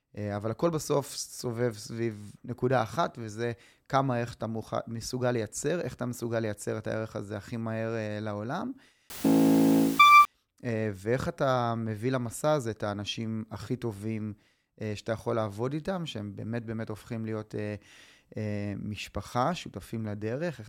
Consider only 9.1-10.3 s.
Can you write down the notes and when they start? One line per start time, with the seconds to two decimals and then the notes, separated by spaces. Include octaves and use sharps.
9.24 A1
9.99 D6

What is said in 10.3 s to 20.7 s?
אה, ואיך אתה מביא למסע הזה את האנשים הכי טובים אה, שאתה יכול לעבוד איתם, שהם באמת באמת הופכים להיות אה, משפחה, שותפים לדרך, איך